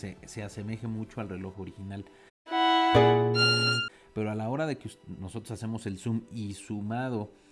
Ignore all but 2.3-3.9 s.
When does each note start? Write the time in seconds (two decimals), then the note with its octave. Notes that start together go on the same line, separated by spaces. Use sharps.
2.49 E4 F#5
2.95 A#2 G#4 D5
3.36 F6